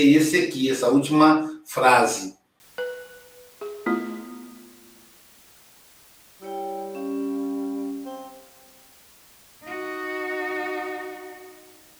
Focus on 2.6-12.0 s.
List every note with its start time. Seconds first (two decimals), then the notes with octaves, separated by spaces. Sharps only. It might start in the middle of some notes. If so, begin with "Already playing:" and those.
2.78 B4
3.61 G#4
3.86 A3 B3 E4 F4
6.42 G3 E4 C#5 G5
6.95 C#4 G4 F5
8.06 C4
9.63 D#4 F#4